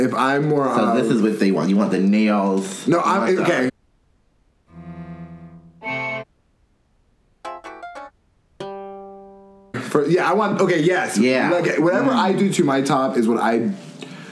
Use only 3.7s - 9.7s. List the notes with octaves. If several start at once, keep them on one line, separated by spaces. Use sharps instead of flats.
E2 F3
C3 A3 C4 C#7
F3 C4 G#4 E5
E3 A3 F#4 G4
F5
A3 C#4 D4
G3